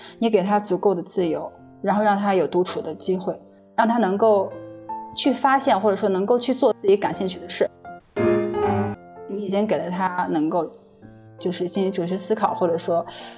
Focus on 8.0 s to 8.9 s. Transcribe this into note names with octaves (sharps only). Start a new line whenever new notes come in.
A#2 G#3 F4
G#4
G#2 G3 G4